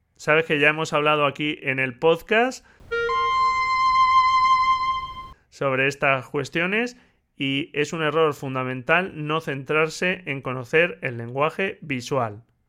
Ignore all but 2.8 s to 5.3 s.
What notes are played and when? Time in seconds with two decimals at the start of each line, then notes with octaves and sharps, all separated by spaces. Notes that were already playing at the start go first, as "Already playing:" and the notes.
2.92 A#4
3.09 C6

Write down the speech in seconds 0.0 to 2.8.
Sabes que ya hemos hablado aquí en el podcast